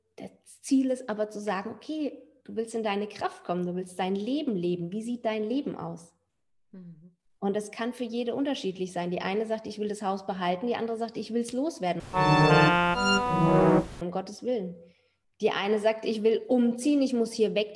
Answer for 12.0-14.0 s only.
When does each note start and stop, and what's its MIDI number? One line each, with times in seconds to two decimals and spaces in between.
12.14 12.68 50
12.14 12.68 51
12.14 12.47 54
12.14 12.68 81
12.49 12.95 53
12.95 13.17 55
12.95 13.82 59
12.95 13.17 89
13.28 13.78 51
13.28 13.78 52
13.28 13.78 54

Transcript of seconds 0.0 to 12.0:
das Ziel ist aber zu sagen, okay, Du willst in deine Kraft kommen, du willst dein Leben leben. Wie sieht dein Leben aus? Mhm. Und das kann für jede unterschiedlich sein. Die eine sagt, ich will das Haus behalten, die andere sagt, ich will es loswerden,